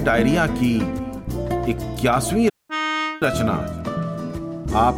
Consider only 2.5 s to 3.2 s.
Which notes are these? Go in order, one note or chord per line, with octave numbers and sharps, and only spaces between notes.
D#4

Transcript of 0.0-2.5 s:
डायरिया की इक्यासवीं